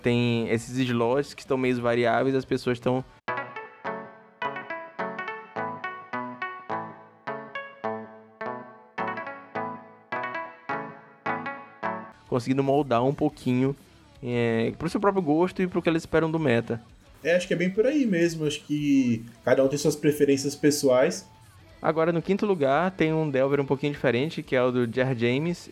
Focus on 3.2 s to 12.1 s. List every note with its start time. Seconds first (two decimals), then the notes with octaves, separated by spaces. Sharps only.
3.28 B2 B3 E4
3.37 C#4
3.56 A4
3.85 C#3 F#3 A3
4.42 C#3 A3 B4
4.56 F#4
4.70 E4
4.99 C#3 F#3 A3
5.19 F#4
5.28 A4
5.56 A2 E3 B3
5.84 F#4
6.13 B2 B3
6.42 F#4
6.70 A2 E3 A3
7.27 C#3 A3
7.55 C#5
7.84 A2 A3
8.41 A3
8.46 B2
8.98 A2 F#3 B3 A4
9.08 F#4
9.17 E4
9.27 C#4
9.55 A2 E3 B3
10.12 B2 B3 E4
10.23 F#4
10.35 E4
10.69 C#3 E3 A3 C#4
11.26 A2 E3 B3 C#4
11.46 C#4
11.83 A2 F#3 A3 E4